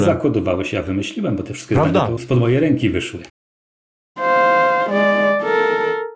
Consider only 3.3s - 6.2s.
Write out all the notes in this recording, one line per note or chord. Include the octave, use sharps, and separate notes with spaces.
C5 F5
G#3 D5
A4 A#4